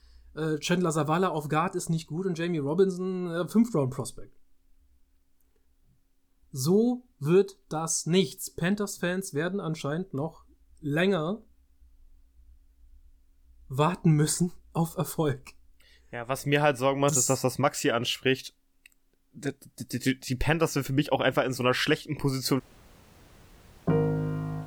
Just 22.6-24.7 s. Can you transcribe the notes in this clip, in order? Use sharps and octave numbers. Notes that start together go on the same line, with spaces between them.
G#1 A#4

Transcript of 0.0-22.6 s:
Äh, Chandler Zavala auf Guard ist nicht gut und Jamie Robinson, äh, Fünf-Round-Prospect. So wird das nichts. Panthers-Fans werden anscheinend noch länger warten müssen auf Erfolg. Ja, was mir halt Sorgen macht, das ist das, was Maxi anspricht. Die, die, die, die Panthers sind für mich auch einfach in so einer schlechten Position